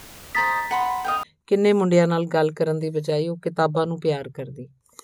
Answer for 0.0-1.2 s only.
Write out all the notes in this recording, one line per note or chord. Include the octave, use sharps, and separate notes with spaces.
C5 D#5 A#5 A6 B6
F#5 B5 C6
D#5 F5 G5